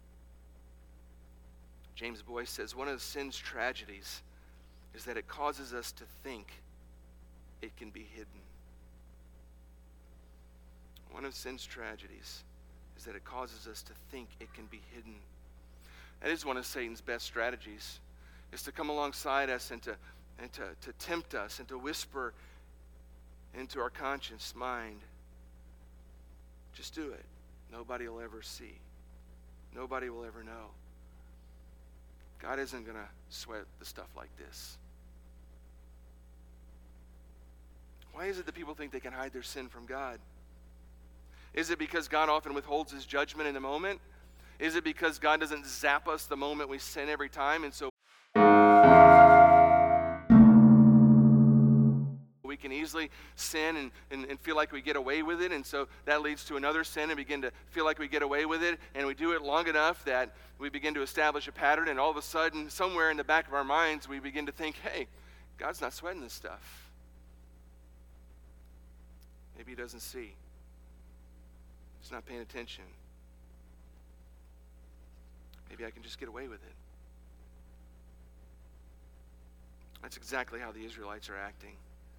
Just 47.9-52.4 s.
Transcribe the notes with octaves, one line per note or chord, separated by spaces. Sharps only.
G#2 F5
E2 C#3
C#3 A3 A#3